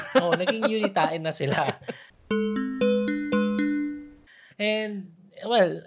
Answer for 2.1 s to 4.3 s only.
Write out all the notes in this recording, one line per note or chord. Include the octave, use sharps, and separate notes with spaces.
G#3 A4
C4
G#3 B4
D4
G#3 B4
D4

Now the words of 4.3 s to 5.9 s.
And, well,